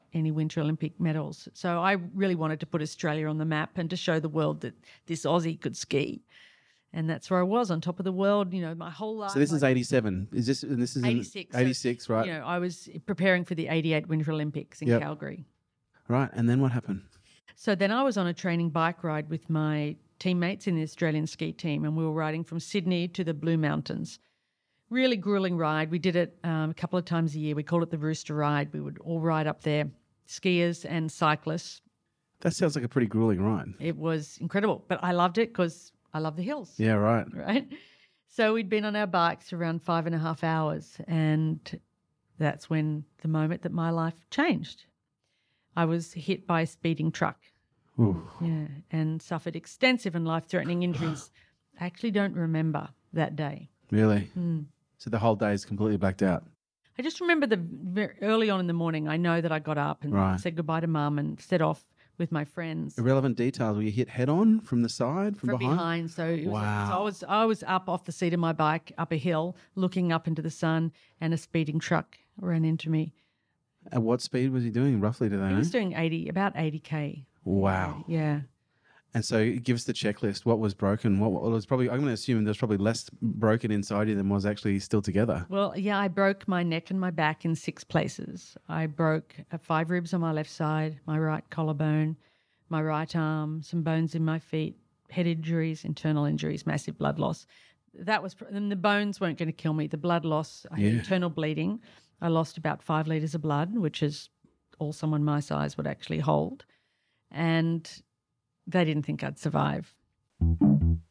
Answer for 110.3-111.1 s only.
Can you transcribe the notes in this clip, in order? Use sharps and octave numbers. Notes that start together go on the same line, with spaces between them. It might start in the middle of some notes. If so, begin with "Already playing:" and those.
E2
D3 G#3 D4
E2